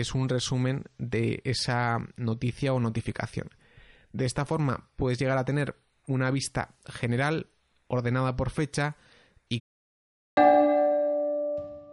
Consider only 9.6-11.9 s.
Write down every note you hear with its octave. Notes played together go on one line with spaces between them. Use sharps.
D4 D5 F#5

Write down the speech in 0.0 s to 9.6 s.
es un resumen de esa noticia o notificación. De esta forma puedes llegar a tener una vista general ordenada por fecha y